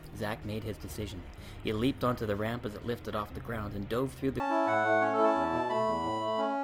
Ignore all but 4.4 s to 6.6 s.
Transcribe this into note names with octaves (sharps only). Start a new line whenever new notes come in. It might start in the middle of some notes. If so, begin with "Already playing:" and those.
Already playing: C#4 A5
E4
A2 F#5
A3
C#4 C#5
A4
E4
A5
E2
B2
A3 B5
E2
A2
A3
C#4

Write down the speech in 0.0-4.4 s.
Zack made his decision. He leaped onto the ramp as it lifted off the ground and dove through the